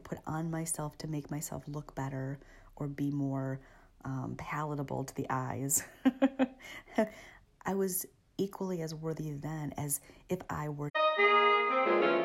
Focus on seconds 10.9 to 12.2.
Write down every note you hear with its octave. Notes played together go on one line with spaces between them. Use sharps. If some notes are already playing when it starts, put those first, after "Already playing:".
D#5
A#3 G#4
C4
G2 A#2 F#3 G#3 A#3 F4
E3 F3 A3 C#4 E4 F4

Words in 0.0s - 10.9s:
put on myself to make myself look better or be more um, palatable to the eyes, I was equally as worthy then as if I were